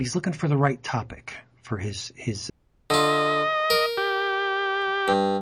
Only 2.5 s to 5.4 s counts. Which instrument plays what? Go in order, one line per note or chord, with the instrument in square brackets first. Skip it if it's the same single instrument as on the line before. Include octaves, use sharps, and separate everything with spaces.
[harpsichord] D3 F4 [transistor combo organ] D#5
[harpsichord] A#4
[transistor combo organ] G4
[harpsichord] G2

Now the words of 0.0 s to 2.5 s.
he's looking for the right topic for his, his,